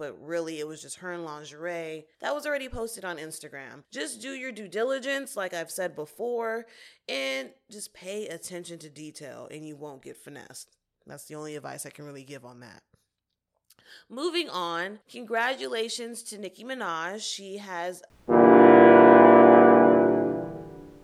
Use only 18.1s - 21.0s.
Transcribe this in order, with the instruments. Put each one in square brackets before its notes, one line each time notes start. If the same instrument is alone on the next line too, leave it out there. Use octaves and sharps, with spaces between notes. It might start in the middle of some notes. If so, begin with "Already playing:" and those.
[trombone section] A#2 D3 E3 G3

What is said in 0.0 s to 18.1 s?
but really it was just her in lingerie. That was already posted on Instagram. Just do your due diligence, like I've said before, and just pay attention to detail and you won't get finessed. That's the only advice I can really give on that. Moving on, congratulations to Nicki Minaj. She has